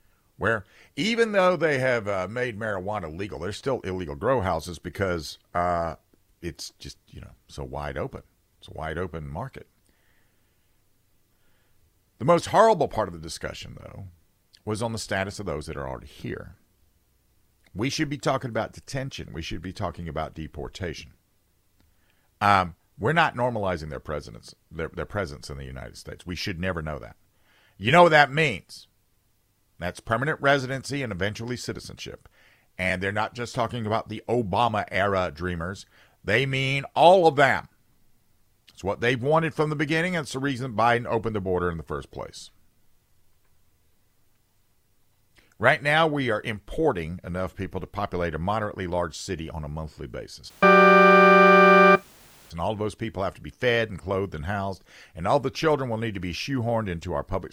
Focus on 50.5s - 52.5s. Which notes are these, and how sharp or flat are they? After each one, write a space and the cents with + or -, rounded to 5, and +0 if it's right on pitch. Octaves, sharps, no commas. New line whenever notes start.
F#3 +0 G4 +5 D5 +20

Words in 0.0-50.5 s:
where even though they have uh, made marijuana legal, they're still illegal grow houses because uh, it's just you know so wide open. It's a wide open market. The most horrible part of the discussion, though, was on the status of those that are already here. We should be talking about detention. We should be talking about deportation. Um, we're not normalizing their presence, their, their presence in the United States. We should never know that. You know what that means? That's permanent residency and eventually citizenship. And they're not just talking about the Obama era dreamers, they mean all of them. It's what they've wanted from the beginning. And it's the reason Biden opened the border in the first place. Right now, we are importing enough people to populate a moderately large city on a monthly basis.